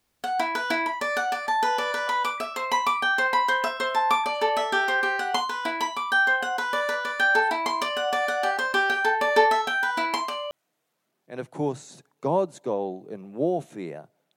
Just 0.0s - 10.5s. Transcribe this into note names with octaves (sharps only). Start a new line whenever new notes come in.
F#5
E4
B4
E4
B5
D5
F#5
D5
A5
B4
D5
B4
B5
D6
E5
C5
B5
D6
G5
C5
B5
C5
E5
C5
A5
D6
D5
A4
E5
G4
C5
G4
F#5
C6
B4
E4
B5
D6
G5
C5
F#5
B4
D5
B4
D5
G5
A4
E4
C6
D5
F#5
D5
F#5
G4
C5
G4
G5
A4
D5
A4
E5
G5
B4
E4
C6
D5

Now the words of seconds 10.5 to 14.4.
And of course, God's goal in warfare,